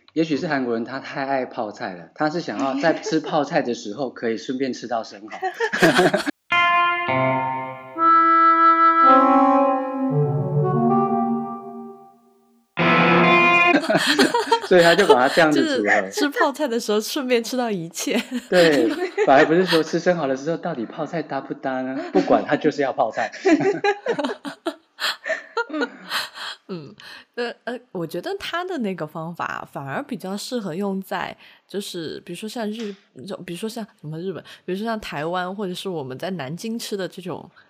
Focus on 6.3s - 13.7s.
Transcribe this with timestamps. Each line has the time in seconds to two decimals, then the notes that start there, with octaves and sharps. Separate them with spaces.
6.52 F4
7.08 C3
7.98 E4
9.02 C4 C#4
9.93 C4
10.10 D3
10.25 B2
10.38 F#3
10.50 D3
10.63 F#4
10.74 A#3
10.89 G4
11.09 A#3
12.79 F3 B3 E4
13.24 F4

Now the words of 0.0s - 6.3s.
也许是韩国人，他太爱泡菜了，他是想要在吃泡菜的时候可以顺便吃到生蚝，